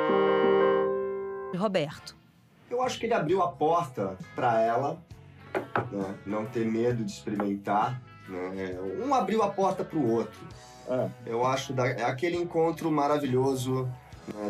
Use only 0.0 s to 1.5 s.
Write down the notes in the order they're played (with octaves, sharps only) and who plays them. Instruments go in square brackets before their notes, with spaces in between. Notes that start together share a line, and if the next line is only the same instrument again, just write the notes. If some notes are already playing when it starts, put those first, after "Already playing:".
Already playing: [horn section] D#3 [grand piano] C5
[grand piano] G3
C5
G3
C5